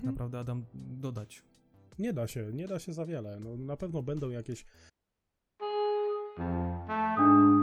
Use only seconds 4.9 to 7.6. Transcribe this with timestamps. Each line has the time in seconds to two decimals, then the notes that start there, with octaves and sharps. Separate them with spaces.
5.62 G#4
6.38 F2
6.89 A3
7.17 G#2 D4 D#6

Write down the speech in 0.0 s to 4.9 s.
tak naprawdę Adam dodać? Nie da się, nie da się za wiele. No, na pewno będą jakieś